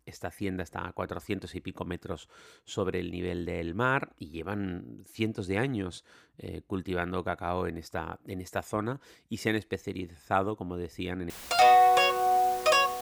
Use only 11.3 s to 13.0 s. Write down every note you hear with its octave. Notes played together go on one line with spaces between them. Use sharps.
F5
B3 F#4 D#5
C#5
D#5
C#5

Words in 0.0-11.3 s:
Esta hacienda está a 400 y pico metros sobre el nivel del mar y llevan cientos de años eh, cultivando cacao en esta, en esta zona y se han especializado, como decían, en